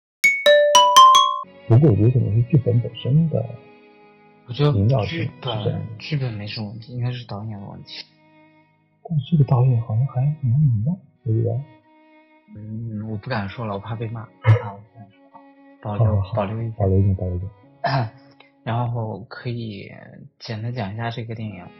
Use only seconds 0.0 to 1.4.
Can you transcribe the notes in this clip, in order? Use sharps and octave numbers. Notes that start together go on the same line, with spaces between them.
C#7
D5
B5
C6
C#6